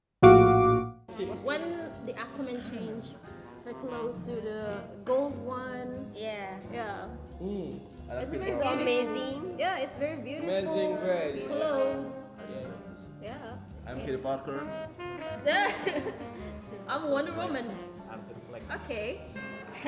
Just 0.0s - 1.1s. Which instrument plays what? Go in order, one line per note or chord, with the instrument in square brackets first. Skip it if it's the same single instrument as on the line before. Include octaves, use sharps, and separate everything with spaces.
[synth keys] A#1 A2 F#4 F5 D6